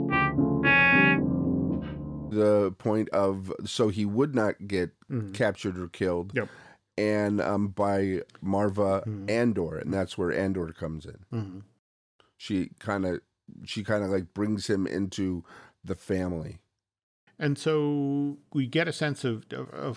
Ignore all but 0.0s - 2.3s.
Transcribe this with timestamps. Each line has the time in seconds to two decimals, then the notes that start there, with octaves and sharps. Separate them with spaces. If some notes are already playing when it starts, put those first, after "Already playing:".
Already playing: C#3 F3 A3
0.11 D2 G4
0.38 C#3 F3 A3
0.64 F1 C#4
0.91 F2 D3 G3
1.17 F1
1.43 F2 D3 G3
1.70 D2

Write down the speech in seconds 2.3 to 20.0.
the point of so he would not get captured or killed. Mm-hmm. Yep. And um, by Maarva Mm-hmm. Andor, and that's where Andor comes in. She kind of she kind of like brings him into the family. And so we get a sense of, of,